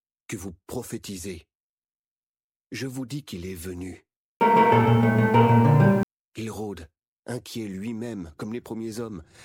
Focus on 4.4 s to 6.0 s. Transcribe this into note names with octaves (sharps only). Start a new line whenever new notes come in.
A3 A#4
A3 A#4
A#2 A4
A#2
A3
A3
A#2 A#4
A#2
D3
G3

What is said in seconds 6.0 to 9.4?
Il rôde, inquiet lui-même, comme les premiers hommes,